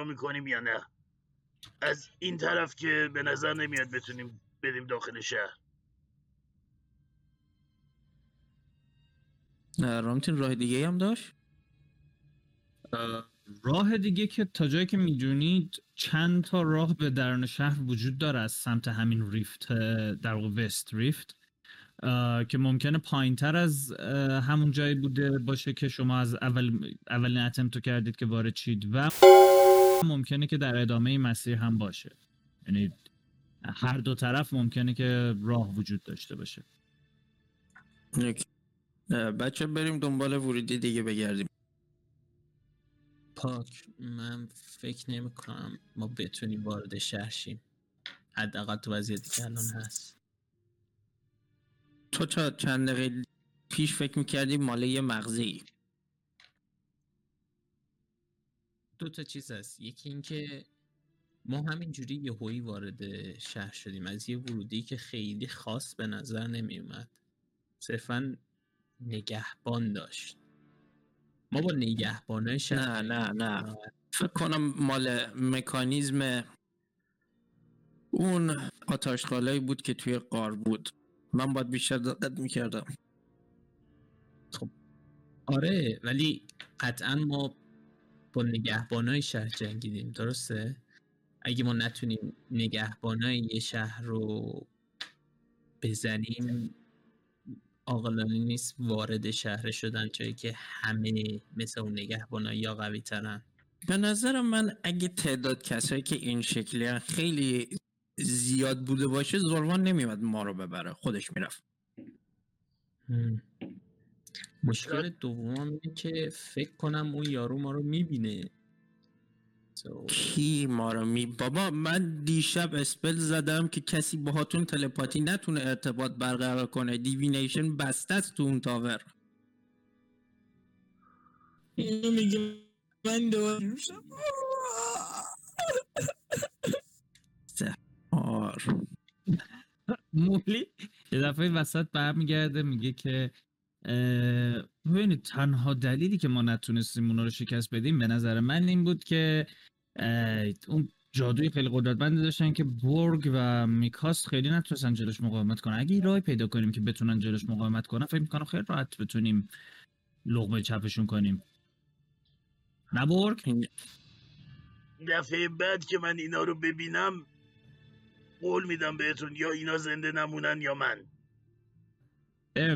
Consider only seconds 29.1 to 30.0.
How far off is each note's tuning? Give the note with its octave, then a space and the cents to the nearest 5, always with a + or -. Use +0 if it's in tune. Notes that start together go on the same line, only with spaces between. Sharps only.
F#4 +30 C#5 +0 G5 +25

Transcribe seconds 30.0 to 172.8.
ممکنه که در ادامه این مسیر هم باشه. یعنی هر دو طرف ممکنه که راه وجود داشته باشه. بچه بریم دنبال ورودی دیگه بگردیم. پاک من فکر نمی کنم ما بتونیم وارد شهر شیم. حداقل تو وضعیتی که الان هست. تو تا چند دقیقه پیش فکر می‌کردی مال یه مغزه ای دو تا چیز هست. یکی اینکه ما همینجوری یهویی وارد شهر شدیم. از یه ورودی که خیلی خاص به نظر نمی اومد صرفا نگهبان داشت. ما با نگهبانای شهر نه نه نه. فکر کنم مال مکانیزم اون آتاشخالایی بود که توی قار بود. من باید بیشتر دقت می‌کردم آره ولی قطعا ما با نگهبانای شهر جنگیدیم درسته؟ اگه ما نتونیم نگهبانای یه شهر رو بزنیم عاقلانه نیست وارد شهر شدن جایی که همه مثل اون نگهبانای یا قوی ترن به نظر من اگه تعداد کسایی که این شکلی خیلی زیاد بوده باشه زروان نمیومد ما رو ببره. خودش می‌رفت. مشکل دومم اینه که فکر کنم اون یارو ما رو می‌بینه. So, کی ما رو می بابا من دیشب spell زدم که کسی باهاتون تلپاتی نتونه ارتباط برقرار کنه. divination بسته است تو اون tower. اینو میگه من دوباره میشم آر مولی یه دفعه وسط برمیگرده میگه که ببینید تنها دلیلی که ما نتونستیم اونا رو شکست بدیم به نظر من این بود که اون جادوی خیلی قدرتمندی داشتن که بورگ و میکاست خیلی نتونستن جلوش مقاومت کنن. اگه راهی پیدا کنیم که بتونن جلوش مقاومت کنن فکر می‌کنم خیلی راحت بتونیم لغمه چپشون کنیم. نه بورگ؟ دفعه بعد که من اینا رو ببینم قول میدم بهتون یا اینا زنده نمونن یا من. There